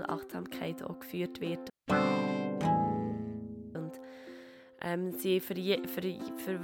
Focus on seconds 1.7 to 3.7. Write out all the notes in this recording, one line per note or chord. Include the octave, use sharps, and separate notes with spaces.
B2 D3 G3 B3 C4 C5 E5
E2 A2 G#3 E4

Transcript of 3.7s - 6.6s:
und ähm, sie für, je, für, für